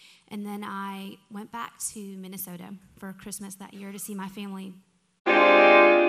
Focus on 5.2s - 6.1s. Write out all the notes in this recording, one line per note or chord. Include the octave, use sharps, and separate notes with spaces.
G#3 C4 D4 D#4 F4 G4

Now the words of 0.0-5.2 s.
And then I went back to Minnesota for Christmas that year to see my family